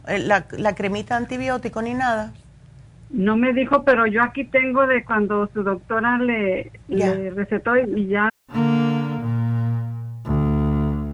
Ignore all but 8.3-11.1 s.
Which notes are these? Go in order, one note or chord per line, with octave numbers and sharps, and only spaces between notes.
D3 A#3
A#2
D2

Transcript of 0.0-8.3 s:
Eh, la, la cremita antibiótico ni nada. No me dijo, pero yo aquí tengo de cuando su doctora le, recetó y ya